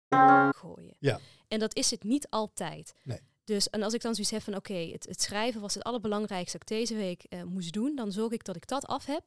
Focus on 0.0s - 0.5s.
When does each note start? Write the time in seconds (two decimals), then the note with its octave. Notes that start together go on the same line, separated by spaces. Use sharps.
0.12 C#3 C4
0.28 C#4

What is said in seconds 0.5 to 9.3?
gooien? Ja. En dat is het niet altijd. Nee. Dus en als ik dan zoiets heb van oké, het, het schrijven was het allerbelangrijkste dat ik deze week eh, moest doen, dan zorg ik dat ik dat af heb